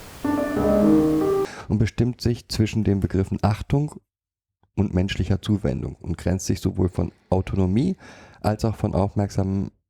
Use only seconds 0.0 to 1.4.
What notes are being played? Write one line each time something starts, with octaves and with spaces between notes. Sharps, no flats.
D4
D5
C#2
D#3
G4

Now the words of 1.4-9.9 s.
und bestimmt sich zwischen den Begriffen Achtung und menschlicher Zuwendung und grenzt sich sowohl von Autonomie als auch von aufmerksamem